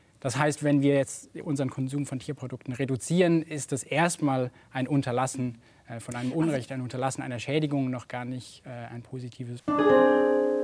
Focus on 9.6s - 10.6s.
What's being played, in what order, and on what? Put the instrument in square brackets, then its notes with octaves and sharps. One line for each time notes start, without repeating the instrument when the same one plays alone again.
[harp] D4
G#4
C4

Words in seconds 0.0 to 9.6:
das heißt, wenn wir jetzt unseren Konsum von Tierprodukten reduzieren, ist das erstmal ein Unterlassen äh, von einem Unrecht, ein Unterlassen einer Schädigung noch gar nicht äh, ein positives